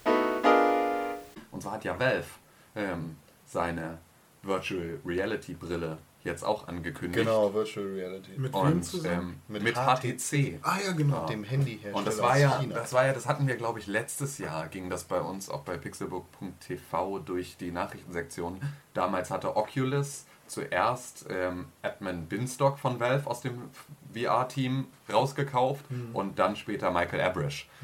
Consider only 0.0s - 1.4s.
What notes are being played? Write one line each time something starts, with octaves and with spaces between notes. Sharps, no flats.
A3 B3 D#4 E4 F#4
B3 D4 F4 G#4 A#4 D#5